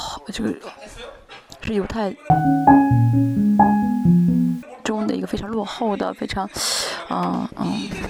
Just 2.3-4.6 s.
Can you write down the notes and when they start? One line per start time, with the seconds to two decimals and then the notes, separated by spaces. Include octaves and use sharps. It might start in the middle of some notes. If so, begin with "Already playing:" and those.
Already playing: D#3 F#5
2.45 C#4
2.67 C#4 G#5
2.90 A#2
3.13 C#4
3.36 G#3
3.59 G#3 G#5
3.82 B3
4.05 F3
4.28 B3